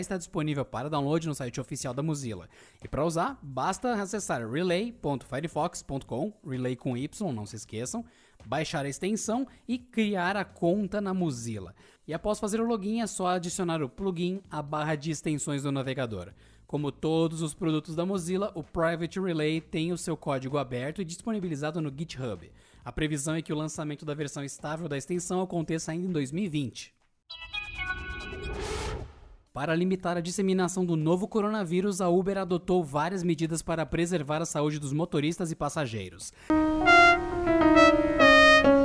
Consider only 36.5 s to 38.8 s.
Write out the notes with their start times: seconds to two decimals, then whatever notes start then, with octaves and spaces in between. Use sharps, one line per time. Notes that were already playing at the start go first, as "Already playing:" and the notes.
Already playing: D#4
36.81 F#4
36.86 F4 F5
37.31 F4
37.47 E4
37.61 D#4
37.75 D4 E5
38.20 C#4 D#5
38.64 C#4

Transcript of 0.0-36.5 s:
está disponível para download no site oficial da Mozilla. E para usar, basta acessar relay.firefox.com, relay com Y, não se esqueçam, baixar a extensão e criar a conta na Mozilla. E após fazer o login é só adicionar o plugin à barra de extensões do navegador. Como todos os produtos da Mozilla, o Private Relay tem o seu código aberto e disponibilizado no GitHub. A previsão é que o lançamento da versão estável da extensão aconteça ainda em 2020. Para limitar a disseminação do novo coronavírus, a Uber adotou várias medidas para preservar a saúde dos motoristas e passageiros.